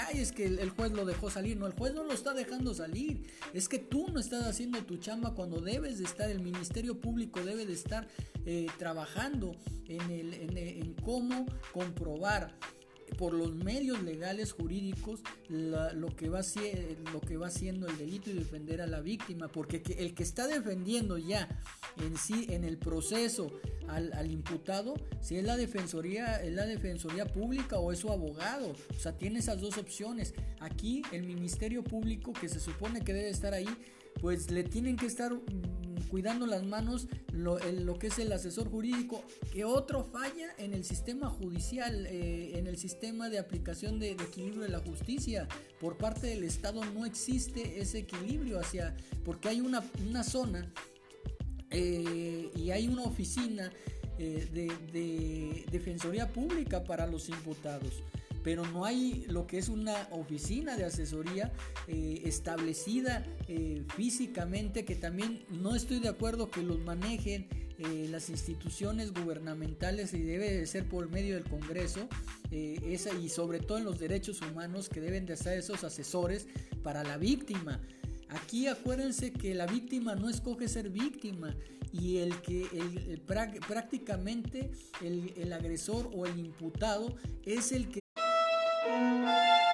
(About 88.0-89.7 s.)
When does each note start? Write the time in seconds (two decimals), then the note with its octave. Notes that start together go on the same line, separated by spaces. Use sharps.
88.17 E5
88.83 B3 A#4
89.25 F5 A5